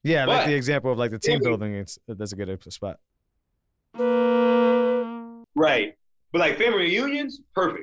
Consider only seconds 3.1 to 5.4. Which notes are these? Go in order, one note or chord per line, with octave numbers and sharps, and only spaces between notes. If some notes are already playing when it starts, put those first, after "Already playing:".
A#3 B4